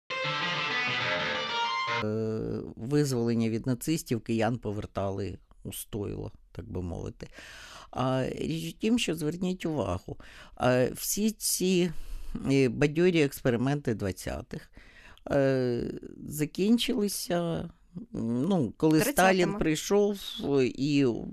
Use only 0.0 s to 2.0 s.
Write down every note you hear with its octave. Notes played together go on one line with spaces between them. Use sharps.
C5
D3
F3
D3
B3
B2
F2
D2
D5
A#4
C6
A#2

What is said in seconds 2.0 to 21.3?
визволення від нацистів киян повертали у стойло, так би мовити. А річ у що зверніть увагу, всі ці бадьорі експерименти 20-х. Е, закінчилися. Ну, Коли 30-му. Сталін прийшов і